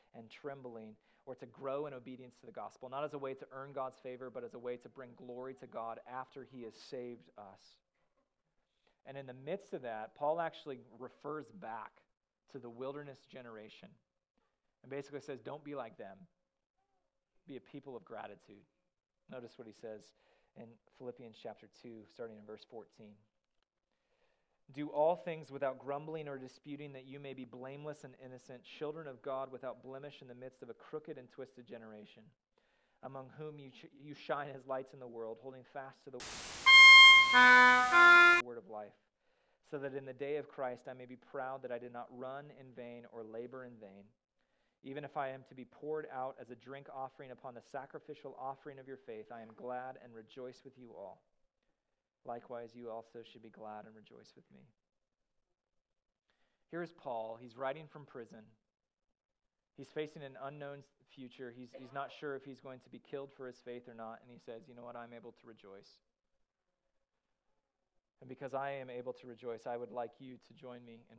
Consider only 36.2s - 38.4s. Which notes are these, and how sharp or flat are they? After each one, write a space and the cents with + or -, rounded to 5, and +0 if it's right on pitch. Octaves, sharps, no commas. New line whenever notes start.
C6 +30
B3 +20
F4 -5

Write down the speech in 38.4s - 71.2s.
word of life, so that in the day of Christ I may be proud that I did not run in vain or labor in vain. Even if I am to be poured out as a drink offering upon the sacrificial offering of your faith, I am glad and rejoice with you all. Likewise, you also should be glad and rejoice with me. Here's Paul. He's writing from prison. He's facing an unknown future. He's, he's not sure if he's going to be killed for his faith or not. And he says, You know what? I'm able to rejoice. And because I am able to rejoice, I would like you to join me in